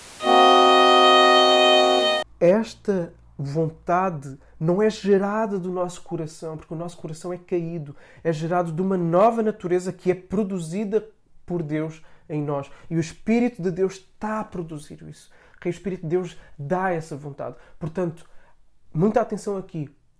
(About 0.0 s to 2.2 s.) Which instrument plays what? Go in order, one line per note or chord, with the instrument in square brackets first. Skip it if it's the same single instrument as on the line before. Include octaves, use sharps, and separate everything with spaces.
[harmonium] A#3 C4 F#4 [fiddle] D#5